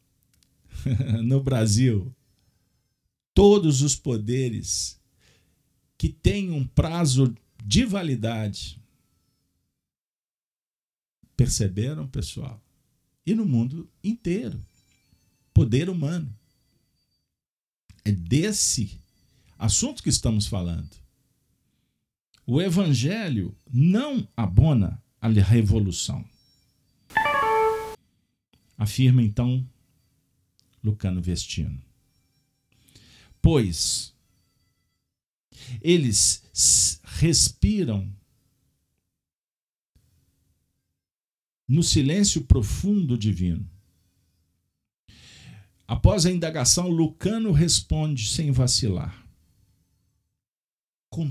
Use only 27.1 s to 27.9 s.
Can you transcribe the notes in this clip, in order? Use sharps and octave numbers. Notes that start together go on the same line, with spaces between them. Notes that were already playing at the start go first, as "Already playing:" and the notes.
A5
D5
C#5
A4